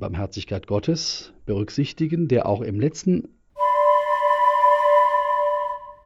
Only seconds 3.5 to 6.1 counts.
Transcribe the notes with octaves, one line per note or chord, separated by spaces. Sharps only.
D5 B5 C6